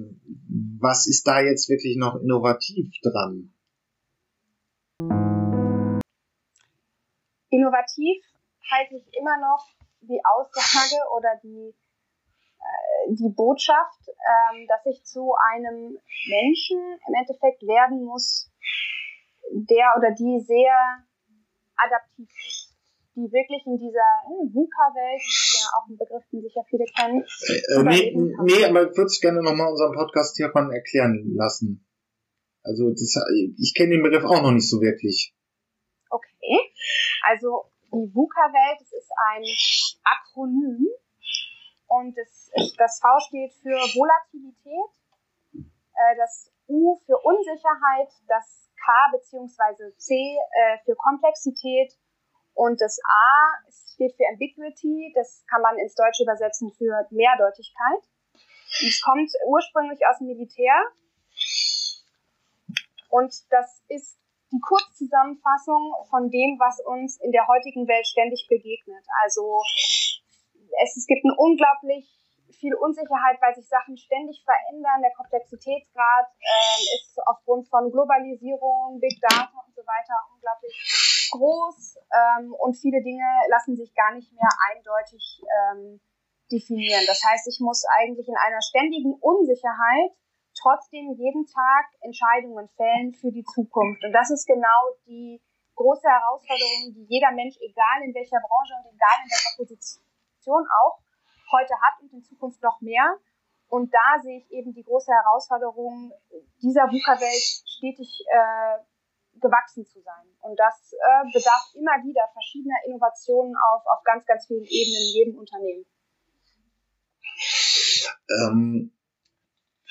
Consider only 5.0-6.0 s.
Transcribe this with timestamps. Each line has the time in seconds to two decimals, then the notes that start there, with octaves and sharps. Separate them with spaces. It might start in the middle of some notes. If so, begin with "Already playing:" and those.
Already playing: E3
5.10 G#2
5.53 B3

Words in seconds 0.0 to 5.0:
was ist da jetzt wirklich noch innovativ dran?